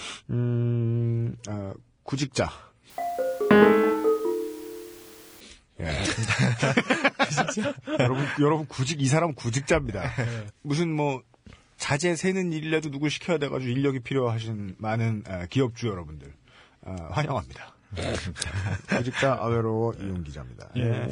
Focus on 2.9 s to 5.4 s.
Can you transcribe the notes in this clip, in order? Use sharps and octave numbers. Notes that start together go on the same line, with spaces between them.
F5
C5
G#4
G#3
A3 D#4
D#4
A4
F4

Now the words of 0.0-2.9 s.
음, 아, 구직자.